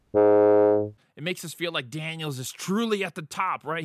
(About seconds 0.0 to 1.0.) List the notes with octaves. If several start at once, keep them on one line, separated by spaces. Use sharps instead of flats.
G#2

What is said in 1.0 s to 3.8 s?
It makes us feel like Daniells is truly at the top, right?